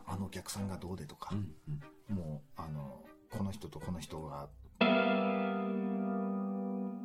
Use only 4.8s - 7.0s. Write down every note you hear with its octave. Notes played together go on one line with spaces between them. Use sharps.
G3 A#3 B3 E5 F5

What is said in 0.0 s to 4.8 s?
あのお客さんがどうでとか。うん。うん。もう、あの、この人とこの人が